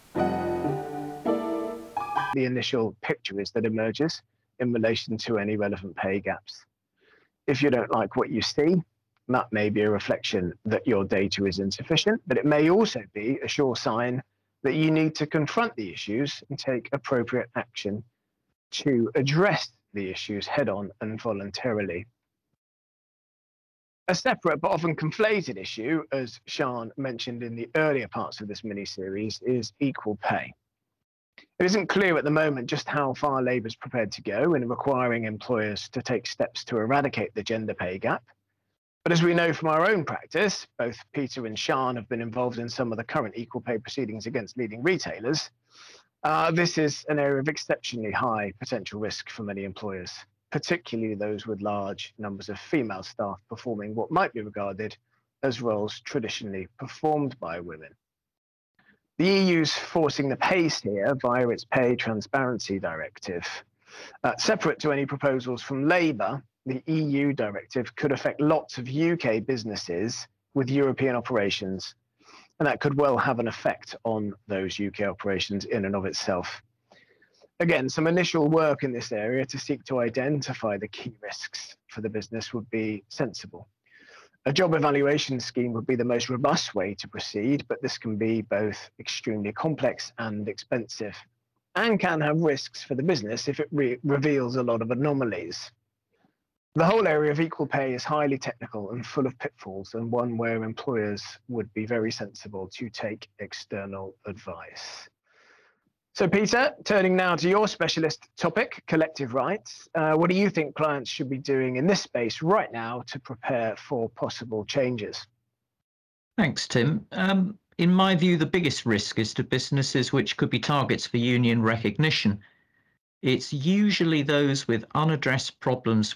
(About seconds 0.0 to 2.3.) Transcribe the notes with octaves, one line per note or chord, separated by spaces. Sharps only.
F1 F2 F3 G3 D#5 F#5
D3 G4
G#3 A#3 E4 A4 D5
G#5 D6
G5 G#5 B5 D6 G6 G#6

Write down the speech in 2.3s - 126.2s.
the initial picture is that emerges in relation to any relevant pay gaps. If you don't like what you see, that may be a reflection that your data is insufficient, but it may also be a sure sign that you need to confront the issues and take appropriate action to address the issues head on and voluntarily. A separate but often conflated issue, as Sian mentioned in the earlier parts of this mini series, is equal pay. It isn't clear at the moment just how far Labour is prepared to go in requiring employers to take steps to eradicate the gender pay gap but as we know from our own practice, both Peter and Sian have been involved in some of the current equal pay proceedings against leading retailers. Uh, this is an area of exceptionally high potential risk for many employers, particularly those with large numbers of female staff performing what might be regarded as roles traditionally performed by women. The EU's forcing the pace here via its Pay Transparency Directive. Uh, separate to any proposals from Labour, the EU directive could affect lots of UK businesses with European operations, and that could well have an effect on those UK operations in and of itself. Again, some initial work in this area to seek to identify the key risks for the business would be sensible. A job evaluation scheme would be the most robust way to proceed, but this can be both extremely complex and expensive and can have risks for the business if it re reveals a lot of anomalies. The whole area of equal pay is highly technical and full of pitfalls, and one where employers would be very sensible to take external advice. So, Peter, turning now to your specialist topic, collective rights, uh, what do you think clients should be doing in this space right now to prepare for possible changes? Thanks, Tim. Um, in my view, the biggest risk is to businesses which could be targets for union recognition. It's usually those with unaddressed problems